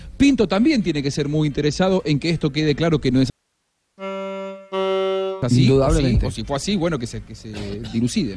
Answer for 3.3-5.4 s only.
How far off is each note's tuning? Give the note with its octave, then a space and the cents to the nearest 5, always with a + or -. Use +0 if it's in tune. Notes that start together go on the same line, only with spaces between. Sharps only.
G3 -20
G3 -45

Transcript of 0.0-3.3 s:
Pinto también tiene que ser muy interesado en que esto quede claro que no es